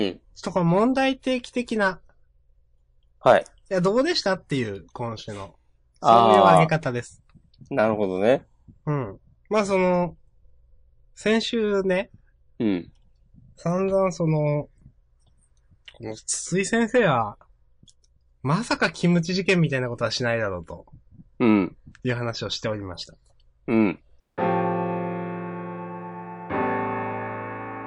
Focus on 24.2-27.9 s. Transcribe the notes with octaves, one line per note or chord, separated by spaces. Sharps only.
A2 F3 C4 G4
A1 A2 G3 B3